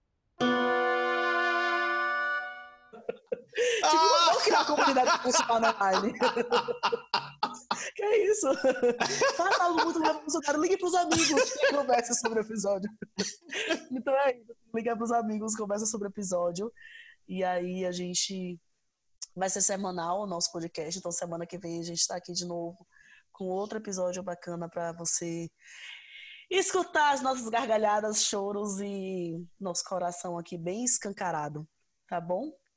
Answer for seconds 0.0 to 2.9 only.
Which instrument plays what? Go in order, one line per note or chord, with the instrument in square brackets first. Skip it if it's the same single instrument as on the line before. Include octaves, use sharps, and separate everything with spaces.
[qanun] B3 [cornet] F4 [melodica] D5 F#5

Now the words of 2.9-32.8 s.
Tipo, vamos criar comunidade funcional online. que é isso? Faz algo muito revolucionário. Ligue pros amigos e converse sobre o episódio. Então é isso. Liga pros amigos, conversa sobre o episódio. E aí a gente vai ser semanal o nosso podcast. Então semana que vem a gente tá aqui de novo com outro episódio bacana para você escutar as nossas gargalhadas, choros e nosso coração aqui bem escancarado, tá bom?